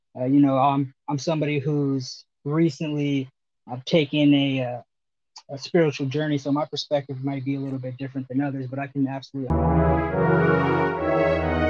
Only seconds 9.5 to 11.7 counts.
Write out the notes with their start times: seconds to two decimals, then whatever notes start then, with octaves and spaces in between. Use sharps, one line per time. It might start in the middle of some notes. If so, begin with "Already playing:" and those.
Already playing: D#2 C#3 E3
9.66 E4 G#4
10.09 F#2 C#3 E3 F#4 A#4
10.95 E2 D#3 C#5 E5
11.38 D#5 F#5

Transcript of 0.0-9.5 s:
Uh, you know, I'm, I'm somebody who's recently I've taken a, uh, a spiritual journey. So my perspective might be a little bit different than others, but I can absolutely